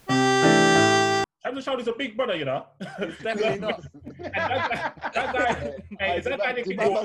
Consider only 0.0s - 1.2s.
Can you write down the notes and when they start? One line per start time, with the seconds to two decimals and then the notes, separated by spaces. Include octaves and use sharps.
0.09 C3 G4
0.42 E3 A3 D4
0.75 A2